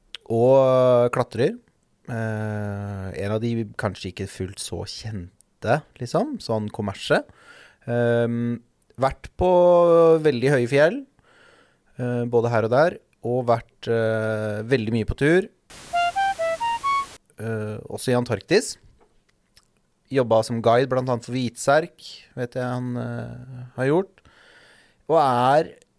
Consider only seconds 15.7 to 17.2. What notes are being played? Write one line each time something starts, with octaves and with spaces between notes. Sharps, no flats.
F5
G5
E5
A#5
C#6